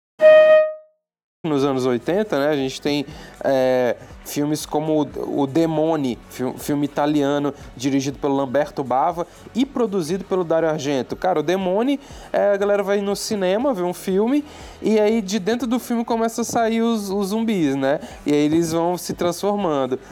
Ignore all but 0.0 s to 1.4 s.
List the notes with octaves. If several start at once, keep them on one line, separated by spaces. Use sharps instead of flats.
D#5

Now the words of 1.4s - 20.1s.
nos anos 80, né? A gente tem é, filmes como o Demone, filme italiano dirigido pelo Lamberto Bava e produzido pelo Dario Argento. Cara, o Demone, é, a galera vai no cinema ver um filme e aí de dentro do filme começa a sair os, os zumbis, né? E aí eles vão se transformando.